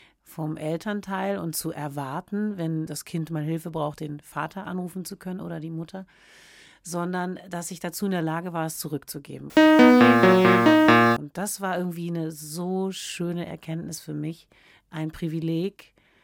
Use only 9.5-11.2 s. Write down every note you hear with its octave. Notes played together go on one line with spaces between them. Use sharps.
D#4
B3
A#2
F#3
A#2
D#4
A#2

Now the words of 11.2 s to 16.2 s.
Und das war irgendwie eine so schöne Erkenntnis für mich, ein Privileg.